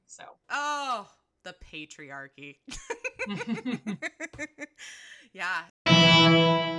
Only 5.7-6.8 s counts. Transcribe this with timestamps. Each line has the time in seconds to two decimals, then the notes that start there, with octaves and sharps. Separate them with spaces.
5.87 E3 E4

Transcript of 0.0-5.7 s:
So, oh, the patriarchy. yeah,